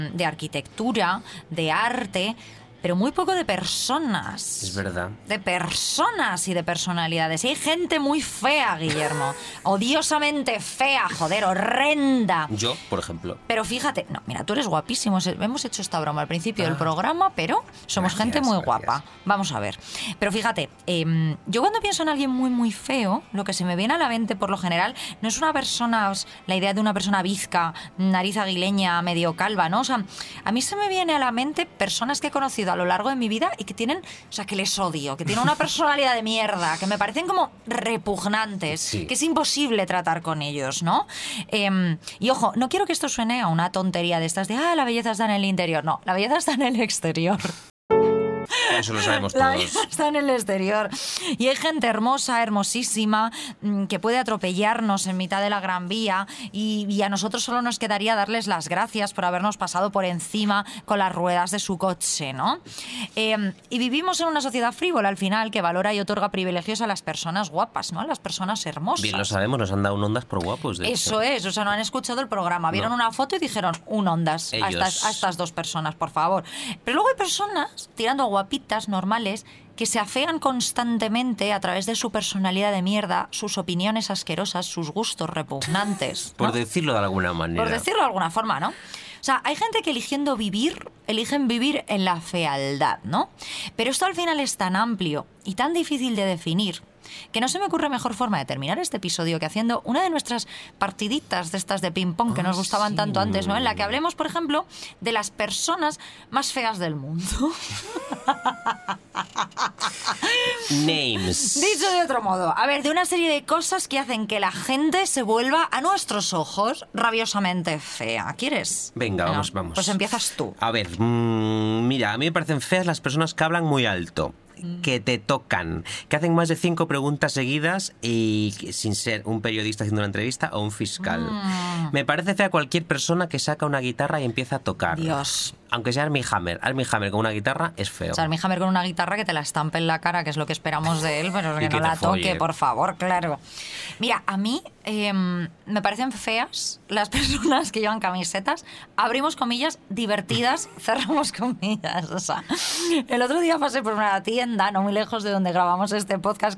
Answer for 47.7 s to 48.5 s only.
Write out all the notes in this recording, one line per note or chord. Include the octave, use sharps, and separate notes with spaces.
F#2 C#3 A3 A4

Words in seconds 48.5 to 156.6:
Eso lo sabemos La todos. belleza está en el exterior. Y hay gente hermosa, hermosísima, mm, que puede atropellarnos en mitad de la Gran Vía y, y a nosotros solo nos quedaría darles las gracias por habernos pasado por encima con las ruedas de su coche, ¿no? Eh, y vivimos en una sociedad frívola al final que valora y otorga privilegios a las personas guapas, ¿no? A las personas hermosas. Bien lo sabemos, nos han dado un ondas por guapos. De Eso hecho. es, o sea, no han escuchado el programa, vieron No. una foto y dijeron un ondas a Ellos. estas, a estas dos personas, por favor. Pero luego hay personas tirando guapitas normales que se afean constantemente a través de su personalidad de mierda, sus opiniones asquerosas, sus gustos repugnantes. Por decirlo de alguna manera. Por decirlo de alguna forma, ¿no? O sea, hay gente que eligiendo vivir, eligen vivir en la fealdad, ¿no? Pero esto al final es tan amplio y tan difícil de definir que no se me ocurre mejor forma de terminar este episodio que haciendo una de nuestras partiditas de estas de ping-pong que nos gustaban tanto antes, ¿no? En la que hablemos, por ejemplo, de las personas más feas del mundo. Names. Dicho de otro modo, a ver, de una serie de cosas que hacen que la gente se vuelva a nuestros ojos rabiosamente fea. ¿Quieres? Venga, vamos, vamos. Pues empiezas tú. A ver, mm, mira, a mí me parecen feas las personas que hablan muy alto que te tocan, que hacen más de cinco preguntas seguidas y sin ser un periodista haciendo una entrevista o un fiscal. Mm. Me parece fea cualquier persona que saca una guitarra y empieza a tocar. Dios. Aunque sea Armie Hammer. Armie Hammer con una guitarra es feo. O sea, Armie Hammer con una guitarra que te la estampe en la cara, que es lo que esperamos de él, pero que Y no que la folle. toque, por favor, claro. Mira, a mí em, me parecen feas las personas que llevan camisetas, abrimos comillas, divertidas, cerramos comillas. O sea, el otro día pasé por una tienda, no muy lejos de donde grabamos este podcast,